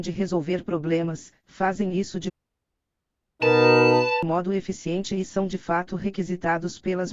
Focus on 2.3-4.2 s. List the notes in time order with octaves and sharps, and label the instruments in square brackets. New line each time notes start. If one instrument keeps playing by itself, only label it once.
[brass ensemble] B2 D#4 [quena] A#4 [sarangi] B4 [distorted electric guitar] A5